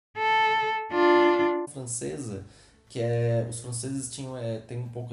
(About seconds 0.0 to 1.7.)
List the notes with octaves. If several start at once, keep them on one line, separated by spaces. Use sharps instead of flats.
A4
D4 F4